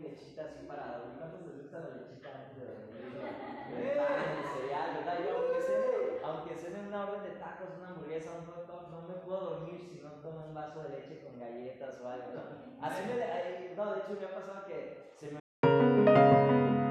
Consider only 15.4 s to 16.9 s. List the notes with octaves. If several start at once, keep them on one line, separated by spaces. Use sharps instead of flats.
C#3 A#4
B3
G#3
D#5
C#3 F5
C#3
B3
G#3